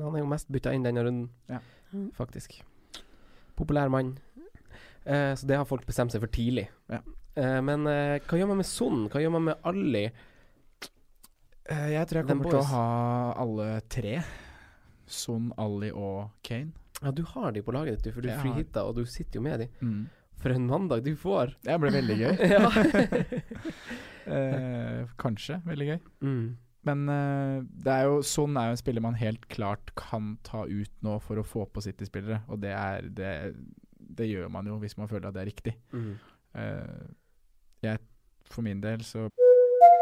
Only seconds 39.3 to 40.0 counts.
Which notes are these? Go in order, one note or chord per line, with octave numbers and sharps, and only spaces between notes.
B4
F5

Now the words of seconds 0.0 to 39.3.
han er jo mest bytta inn denne runden, Ja. Mm. faktisk. Populær mann. Eh, så det har folk bestemt seg for tidlig. Ja. Eh, men eh, hva gjør man med Son? Hva gjør man med Ali? Eh, jeg tror jeg kommer til å boys. ha alle tre. Son, Ali og Kane. Ja, du har de på laget ditt, du, for du Jeg har- freehitta, og du sitter jo med de. For en mandag du får! Det ble veldig gøy. Eh, kanskje veldig gøy. mm. Men eh, det er jo sånn er jo en spiller man helt klart kan ta ut nå for å få på City-spillere, og det er det, det gjør man jo hvis man føler at det er riktig. Mm. Eh, jeg, for min del så